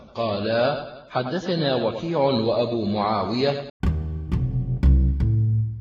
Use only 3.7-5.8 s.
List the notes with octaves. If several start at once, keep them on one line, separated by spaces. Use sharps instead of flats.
D#2 D#3
F1 B1
C2 F#3
A2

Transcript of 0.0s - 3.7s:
قالا حدثنا وكيع وأبو معاوية.